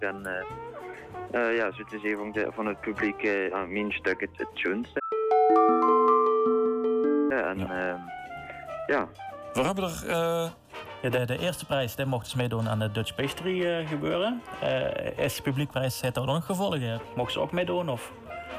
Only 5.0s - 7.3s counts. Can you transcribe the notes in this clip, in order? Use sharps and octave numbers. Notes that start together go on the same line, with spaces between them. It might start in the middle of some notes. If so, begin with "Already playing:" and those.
Already playing: E6
A4
A4 F#5
E4
D6
B3
C6
A4
A4 D6
A4
B3
B3
A4
D4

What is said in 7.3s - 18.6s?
En ja. ja. We hebben er... Ja, de, de, eerste prijs die mochten ze meedoen aan de Dutch Pastry gebeuren. is de publiekprijs, heeft daar nog gevolgen? Mochten ze ook meedoen of